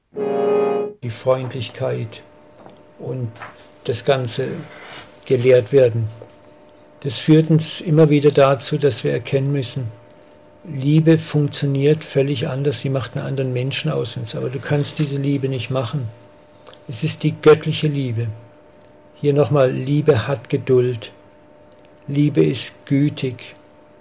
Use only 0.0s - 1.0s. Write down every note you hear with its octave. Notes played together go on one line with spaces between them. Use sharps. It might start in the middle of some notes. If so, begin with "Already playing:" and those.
F2 A#2 C#3 G3 G#4